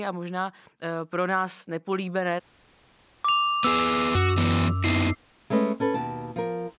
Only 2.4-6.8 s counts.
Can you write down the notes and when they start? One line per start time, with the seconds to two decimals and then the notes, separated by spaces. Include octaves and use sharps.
3.24 D6 F7
3.64 B3 G#4 E6
4.15 F#2 F#4
4.37 E3 F#3 B3
4.84 B3 D#4 E4 C7
5.50 G#3 A3 C#4 B4 D#5
5.80 C#4 A4 B4
5.94 D#2 B2 A5
6.36 F3 A#4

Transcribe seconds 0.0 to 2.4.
a možná eh, pro nás nepolíbené,